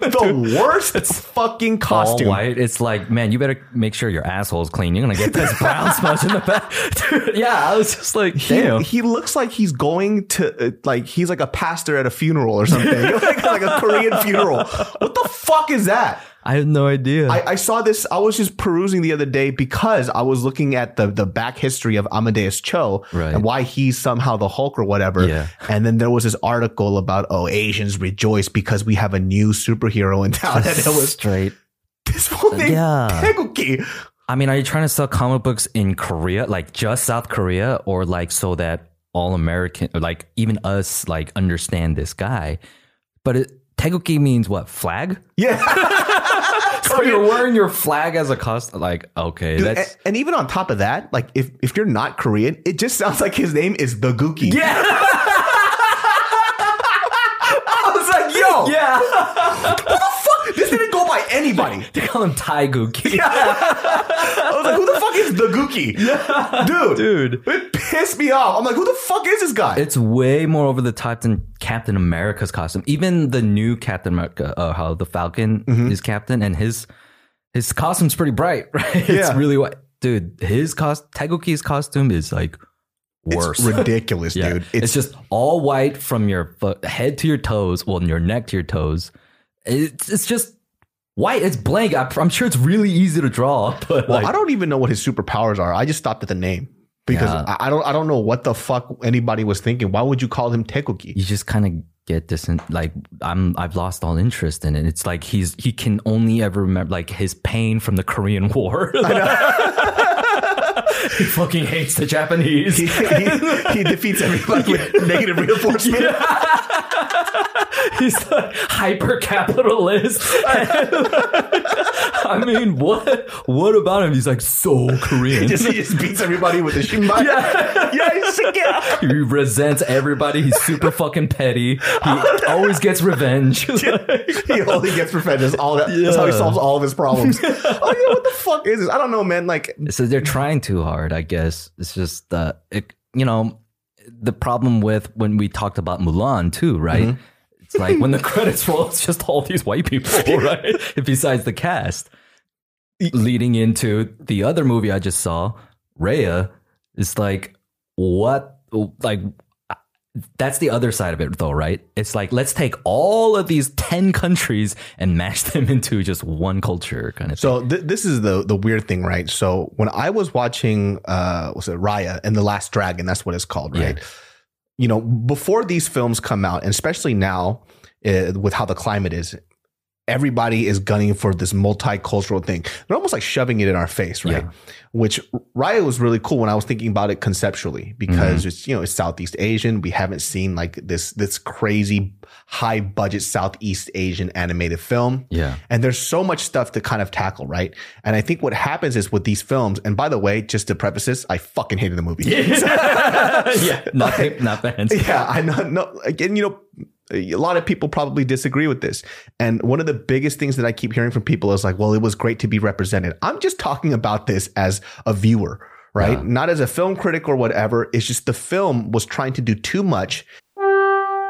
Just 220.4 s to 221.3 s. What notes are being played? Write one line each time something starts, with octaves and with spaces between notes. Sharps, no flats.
G4